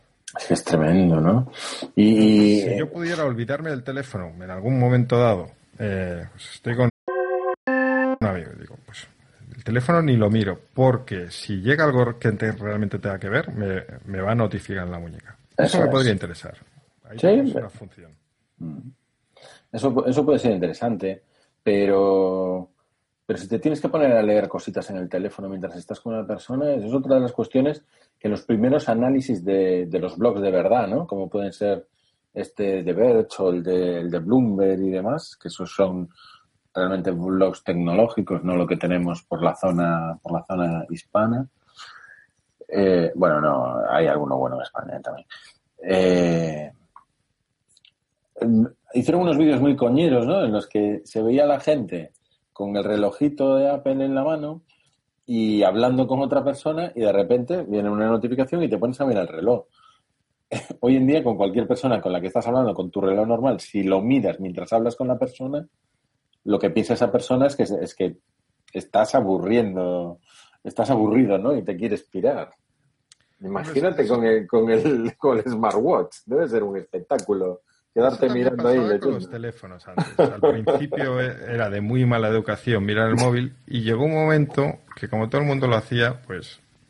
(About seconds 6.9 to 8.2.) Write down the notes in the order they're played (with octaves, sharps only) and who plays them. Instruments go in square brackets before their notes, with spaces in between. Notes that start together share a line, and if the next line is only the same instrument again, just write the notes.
[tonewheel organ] F#4 C5
[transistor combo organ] C4 [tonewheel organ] A5